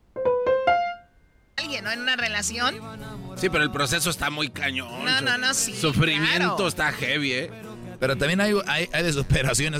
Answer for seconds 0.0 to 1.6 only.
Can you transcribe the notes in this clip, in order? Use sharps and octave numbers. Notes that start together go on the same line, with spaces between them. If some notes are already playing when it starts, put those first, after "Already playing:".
C5
B4
C5
F5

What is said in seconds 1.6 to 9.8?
alguien, ¿no? En una relación. Sí, pero el proceso está muy cañón. No, no, no, sí, Sufrimiento claro. está heavy, ¿eh? Pero también hay, hay, hay de superaciones